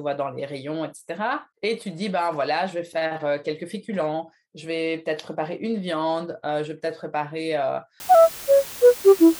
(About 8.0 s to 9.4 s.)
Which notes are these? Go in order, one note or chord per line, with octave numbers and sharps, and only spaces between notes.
F#5
E5
C#5
B4
G4
E4